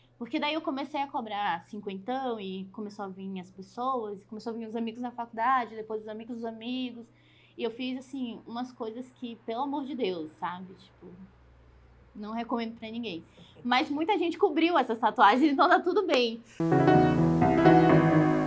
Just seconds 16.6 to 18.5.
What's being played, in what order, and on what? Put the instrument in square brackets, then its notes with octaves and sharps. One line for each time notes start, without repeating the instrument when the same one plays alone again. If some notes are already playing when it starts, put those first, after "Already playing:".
Already playing: [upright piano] E3
C#3 F#4
E4
D#4 F#4
E1
E3
C2
E4
E3 D#4 F#4
G#1
D#3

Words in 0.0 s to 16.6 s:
Porque daí eu comecei a cobrar cinquentão e começou a vir as pessoas, começou a vir os amigos da faculdade, depois os amigos dos amigos. E eu fiz, assim, umas coisas que, pelo amor de Deus, sabe? Tipo, não recomendo pra ninguém. Mas muita gente cobriu essas tatuagens, então tá tudo bem.